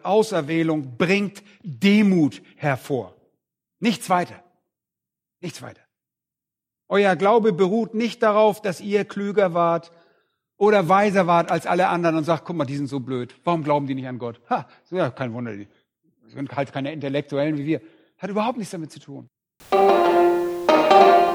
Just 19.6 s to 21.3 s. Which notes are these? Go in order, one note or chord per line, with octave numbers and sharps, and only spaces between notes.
G3 G4
F3 F4
F3 F4
D#3 D#4
G3 G4
F3 F4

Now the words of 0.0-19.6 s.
Auserwählung bringt Demut hervor. Nichts weiter. Nichts weiter. Euer Glaube beruht nicht darauf, dass ihr klüger wart oder weiser wart als alle anderen und sagt, guck mal, die sind so blöd. Warum glauben die nicht an Gott? Ha, ja, kein Wunder, die sind halt keine Intellektuellen wie wir. Hat überhaupt nichts damit zu tun.